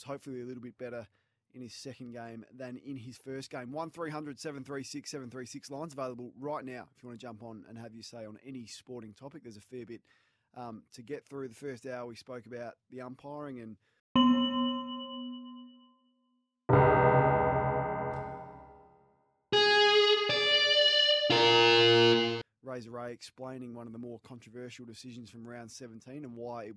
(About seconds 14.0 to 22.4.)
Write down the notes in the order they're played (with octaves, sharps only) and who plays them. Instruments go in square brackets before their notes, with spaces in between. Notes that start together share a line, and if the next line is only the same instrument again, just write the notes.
[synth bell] B3 F#7
[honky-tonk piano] F1 C#2
[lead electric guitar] G#4
D5
F4 A#4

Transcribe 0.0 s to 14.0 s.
Hopefully, a little bit better in his second game than in his first game. 1300 736 736 lines available right now if you want to jump on and have your say on any sporting topic. There's a fair bit um, to get through. The first hour, we spoke about the umpiring and